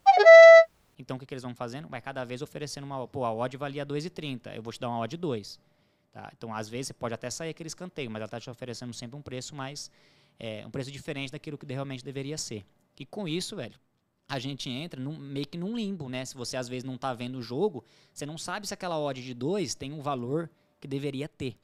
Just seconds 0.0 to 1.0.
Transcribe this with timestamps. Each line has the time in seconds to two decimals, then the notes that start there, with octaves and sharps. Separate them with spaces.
0.06 G5
0.12 F#5
0.18 G#4
0.24 E5